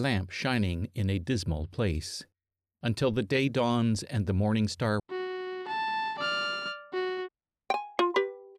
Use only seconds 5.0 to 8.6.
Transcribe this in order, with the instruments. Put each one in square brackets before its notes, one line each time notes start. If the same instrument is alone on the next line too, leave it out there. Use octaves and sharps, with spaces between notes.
[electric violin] F#4
A5
D5 F6
F#4
[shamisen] G5 G#5
F4
G4 B4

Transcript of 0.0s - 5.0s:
lamp shining in a dismal place, until the day dawns and the morning star